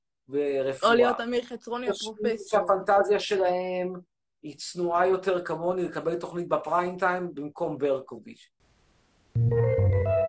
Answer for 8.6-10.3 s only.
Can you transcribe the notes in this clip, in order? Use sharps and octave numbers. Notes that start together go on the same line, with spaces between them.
A#2
A#4
C5
G2
B4
E5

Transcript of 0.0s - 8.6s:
ורפואה. או להיות אמיר חצרוני הפרופסור. שהפנטזיה שלהם היא צנועה יותר כמוני לקבל תוכנית בפריים טיים במקום ברקוביץ'.